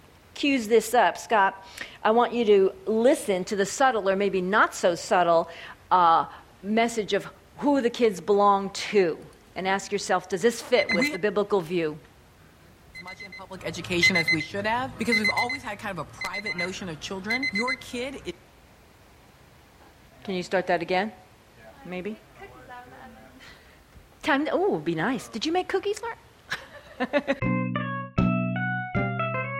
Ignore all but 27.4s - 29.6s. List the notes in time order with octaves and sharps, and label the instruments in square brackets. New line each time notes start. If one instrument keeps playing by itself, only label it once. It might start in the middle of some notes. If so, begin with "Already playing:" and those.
[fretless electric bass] B2 F#3 B3 D4 [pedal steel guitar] C5
[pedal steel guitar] D5
C#5
[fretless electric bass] B2 F#3 B3 D4 [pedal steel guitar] E5
[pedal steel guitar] F#5
[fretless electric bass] B2 G3 C4 [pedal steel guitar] F5
[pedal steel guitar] E5
C5
C#5